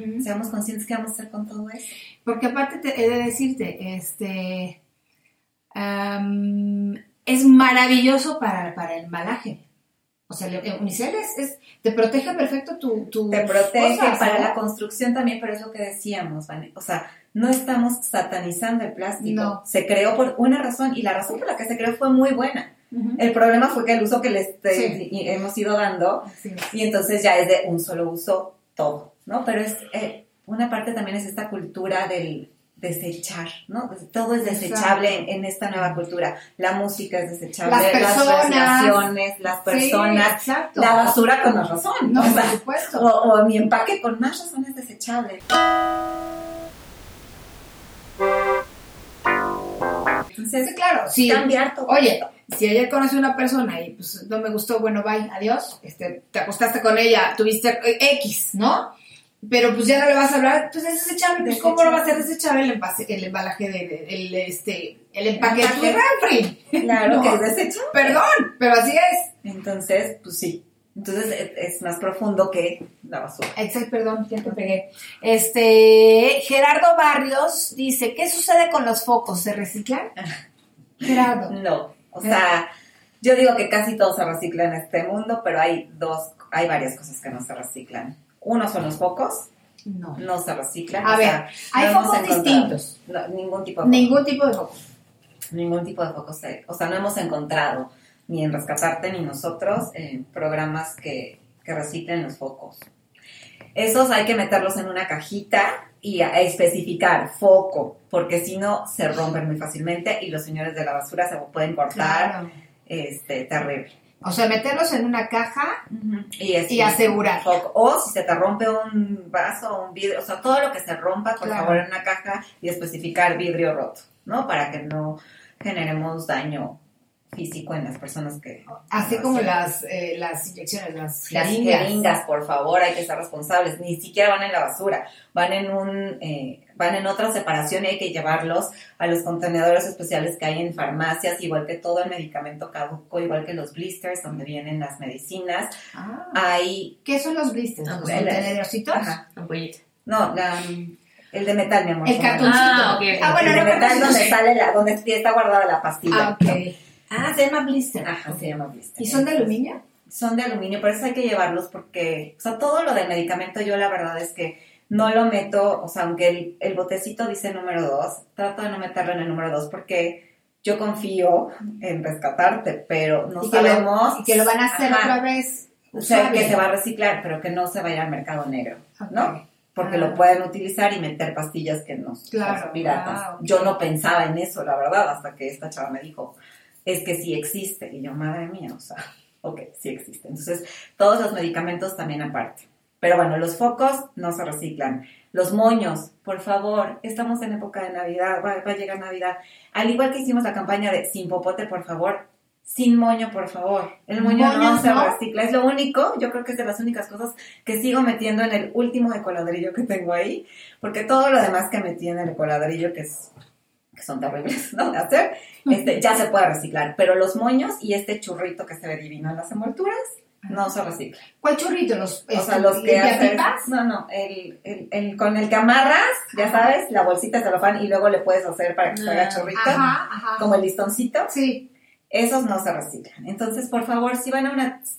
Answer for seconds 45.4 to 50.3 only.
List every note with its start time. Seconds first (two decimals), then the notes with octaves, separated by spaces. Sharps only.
45.50 E4 D#5 F#5
48.20 G3 G4 C5
49.24 G1 B3 F4 D5 A#5
49.81 F2 B2 C5
50.06 C3 B3 D#4 G#4 D5 G#5